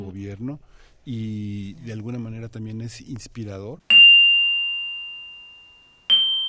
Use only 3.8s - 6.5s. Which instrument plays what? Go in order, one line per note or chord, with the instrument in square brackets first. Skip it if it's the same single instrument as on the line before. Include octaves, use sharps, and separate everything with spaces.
[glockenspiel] F7
G7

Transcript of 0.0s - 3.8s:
mm. gobierno y de alguna manera también es inspirador